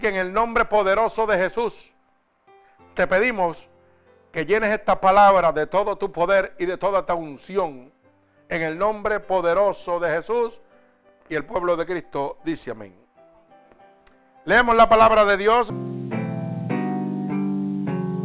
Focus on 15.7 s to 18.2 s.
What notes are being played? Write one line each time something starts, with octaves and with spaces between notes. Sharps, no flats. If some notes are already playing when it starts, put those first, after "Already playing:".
Already playing: C2 C3 F3
B1 A2 E3 A3 C4
D3 G3 B3 D#4 F#4
D2 D3 G3
E2 C#3 F#3